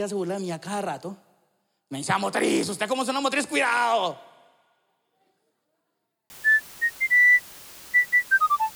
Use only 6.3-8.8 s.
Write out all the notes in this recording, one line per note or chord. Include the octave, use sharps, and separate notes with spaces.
A6
A#6
C7
B6
B6
B6
G6
D#6
D6
A5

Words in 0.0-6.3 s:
ella se burla de mí a cada rato, me dice, motriz, usted como es una motriz, cuidado.